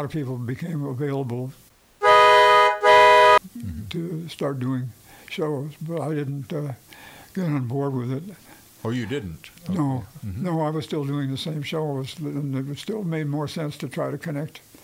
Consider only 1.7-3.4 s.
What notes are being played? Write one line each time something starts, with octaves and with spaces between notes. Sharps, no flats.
G#4 B4 D#5
G#4 B4 D#5